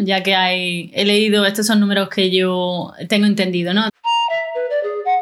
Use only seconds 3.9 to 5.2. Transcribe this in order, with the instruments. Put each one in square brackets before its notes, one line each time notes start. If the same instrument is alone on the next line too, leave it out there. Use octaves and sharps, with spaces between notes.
[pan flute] A#5
E5
B4
D5
G#4
F#5